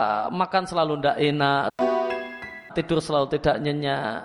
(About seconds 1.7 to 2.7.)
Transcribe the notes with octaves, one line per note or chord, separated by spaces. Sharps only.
B3 F#4 G4 E5
G#6 C7 E7
B6